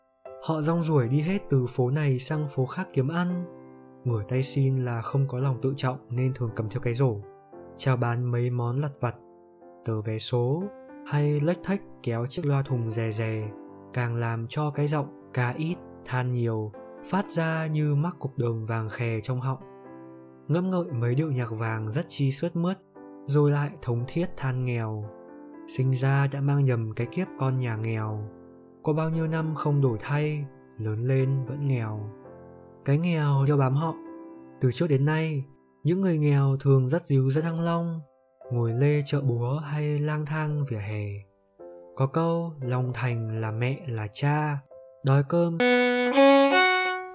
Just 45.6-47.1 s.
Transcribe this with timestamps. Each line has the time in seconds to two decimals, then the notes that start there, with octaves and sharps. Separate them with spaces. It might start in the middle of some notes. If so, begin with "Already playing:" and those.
Already playing: B3
46.14 C#4
46.52 F#4